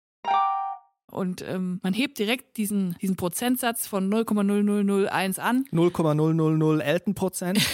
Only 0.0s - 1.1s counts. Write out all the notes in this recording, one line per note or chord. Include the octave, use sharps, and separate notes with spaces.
F#5 G5 A#5 D6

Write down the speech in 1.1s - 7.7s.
Und ähm, man hebt direkt diesen, diesen Prozentsatz von 0,0001 an 0,000 Eltenprozent.